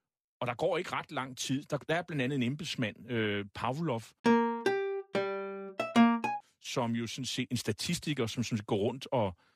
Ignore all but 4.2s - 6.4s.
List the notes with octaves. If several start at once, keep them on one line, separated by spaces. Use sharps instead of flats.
A#3
G4
G3
E5
A#3
G#5